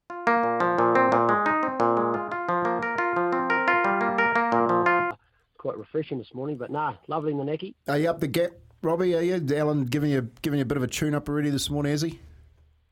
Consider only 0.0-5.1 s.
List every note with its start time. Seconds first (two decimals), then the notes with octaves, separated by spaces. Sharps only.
0.10 F4
0.27 A#3
0.43 A#2
0.60 F3
0.78 A#2
0.95 C4
1.12 A#2
1.29 G#3
1.46 D#4
1.63 C4
1.80 A#2
1.97 G#3
2.14 F4
2.32 F4
2.49 F3
2.65 A#3
2.82 A#4
2.98 F4
3.16 F3
3.33 C4
3.50 A#4
3.68 F4
3.84 G3
4.01 A#3
4.18 A#4
4.35 A#3
4.52 A#2
4.69 F3
4.86 F4